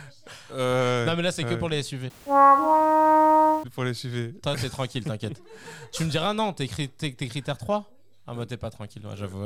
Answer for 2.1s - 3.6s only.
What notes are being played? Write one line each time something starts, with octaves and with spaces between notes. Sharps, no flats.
C#4
D#4